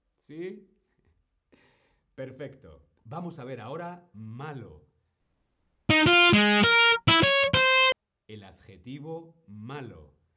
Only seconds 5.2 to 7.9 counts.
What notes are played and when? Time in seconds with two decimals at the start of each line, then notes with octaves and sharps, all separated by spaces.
5.90 D#4
6.07 F4
6.33 G#3
6.64 A#4
7.08 E4
7.23 C#5
7.54 C5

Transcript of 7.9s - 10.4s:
El adjetivo malo.